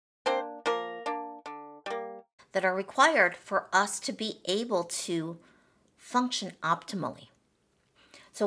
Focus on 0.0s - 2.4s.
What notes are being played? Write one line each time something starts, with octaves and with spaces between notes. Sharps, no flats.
A#3 C4 D4 C5
F3 A#3 A#4
A#3 D4
D3
G3 A#3